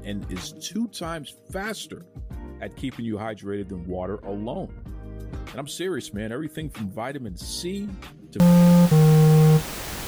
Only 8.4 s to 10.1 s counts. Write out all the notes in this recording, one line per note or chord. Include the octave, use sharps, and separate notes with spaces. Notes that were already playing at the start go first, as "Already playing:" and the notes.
Already playing: F3
D#3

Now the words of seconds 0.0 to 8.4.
and is two times faster at keeping you hydrated than water alone. And I'm serious, man. Everything from vitamin C to